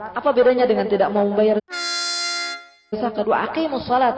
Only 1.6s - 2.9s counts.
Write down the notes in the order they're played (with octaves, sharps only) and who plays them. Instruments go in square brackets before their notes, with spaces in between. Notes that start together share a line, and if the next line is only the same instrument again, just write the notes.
[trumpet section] C#4 F4 G#4 F5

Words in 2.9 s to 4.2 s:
zakat? Wa aqimus sholat